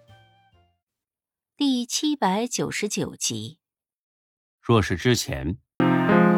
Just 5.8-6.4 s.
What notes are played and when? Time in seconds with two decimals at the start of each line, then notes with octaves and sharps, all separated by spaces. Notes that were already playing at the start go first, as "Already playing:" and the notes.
Already playing: C3 F3 C4 D#4
6.09 F3 G#3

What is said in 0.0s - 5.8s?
第七百九十九集。若是之前，